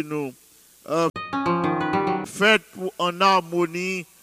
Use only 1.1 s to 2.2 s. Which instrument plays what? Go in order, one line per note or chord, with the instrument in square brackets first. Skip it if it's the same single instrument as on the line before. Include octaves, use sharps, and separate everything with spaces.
[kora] D#5
C#4
F3
D#3
B4
G3
F#3